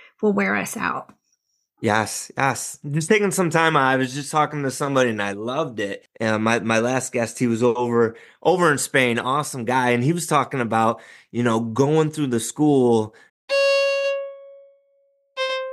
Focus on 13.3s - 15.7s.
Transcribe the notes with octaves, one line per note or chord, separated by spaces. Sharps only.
C#5
C5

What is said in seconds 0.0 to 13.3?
will wear us out. Yes, yes. Just taking some time. I was just talking to somebody and I loved it. And my, my last guest, he was over, over in Spain, awesome guy. And he was talking about, you know, going through the school